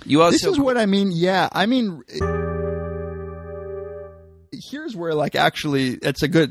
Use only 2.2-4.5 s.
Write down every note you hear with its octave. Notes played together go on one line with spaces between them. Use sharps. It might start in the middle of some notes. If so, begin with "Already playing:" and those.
E2 G4 G#4 D5